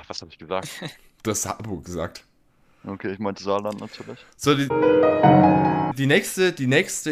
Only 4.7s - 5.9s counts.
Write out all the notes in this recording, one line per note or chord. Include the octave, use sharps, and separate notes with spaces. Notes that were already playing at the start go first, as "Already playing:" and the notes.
Already playing: F1 D#3 G#4 A#4
B4
D#5
F#1 F#2 D#3 F#5
G#5
G#5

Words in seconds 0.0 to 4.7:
was habe ich gesagt? Du hast Hamburg gesagt. Okay, ich meinte Saarland natürlich. So, die,